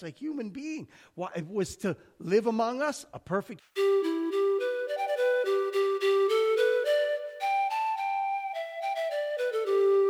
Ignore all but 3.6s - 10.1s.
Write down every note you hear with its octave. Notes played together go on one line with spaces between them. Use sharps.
G4
E4
G4
B4
D5
G5
D5
B4
G4
G4
G4
A4
B4
D5
G5
A5
G5
E5
G5
E5
D5
B4
A4
G4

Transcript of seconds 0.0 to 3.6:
a human being. Why, it was to live among us, a perfect